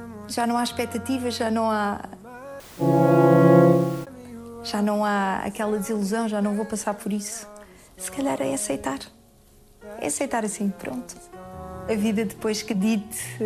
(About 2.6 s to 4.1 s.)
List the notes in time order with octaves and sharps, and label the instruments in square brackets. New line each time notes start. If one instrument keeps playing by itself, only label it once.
[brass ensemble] C#3 E3 F3 C#4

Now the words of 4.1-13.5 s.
já não há aquela desilusão, já não vou passar por isso. Se calhar é aceitar é aceitar assim, pronto. A vida depois que dite